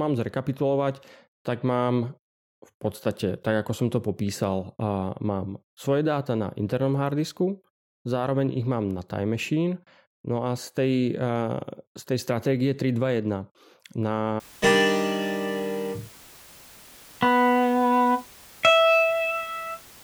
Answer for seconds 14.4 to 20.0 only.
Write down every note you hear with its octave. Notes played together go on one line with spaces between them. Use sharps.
D#3 G3 D4 G4 D5
B3
E5